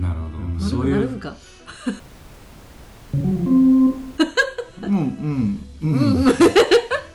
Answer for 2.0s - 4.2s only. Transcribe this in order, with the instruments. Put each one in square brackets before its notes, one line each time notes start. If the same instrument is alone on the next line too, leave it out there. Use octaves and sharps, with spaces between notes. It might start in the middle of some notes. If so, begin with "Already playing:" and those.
[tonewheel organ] C#3
F#3
F3
C4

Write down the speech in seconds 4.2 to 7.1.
うんうん。うん。な